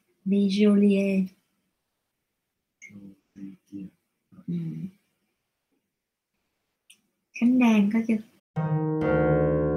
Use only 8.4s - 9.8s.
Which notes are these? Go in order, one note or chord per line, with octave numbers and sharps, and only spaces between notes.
D#3
D2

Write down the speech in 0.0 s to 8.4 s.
Vi Jolie ừ. Khánh Đan có chưa?